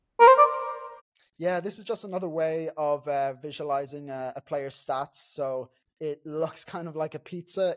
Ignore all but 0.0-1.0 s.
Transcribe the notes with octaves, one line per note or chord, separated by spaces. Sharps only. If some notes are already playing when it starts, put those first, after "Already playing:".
A#4
C5
D5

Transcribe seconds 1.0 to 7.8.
Yeah, this is just another way of uh, visualizing a, a player's stats. So it looks kind of like a pizza.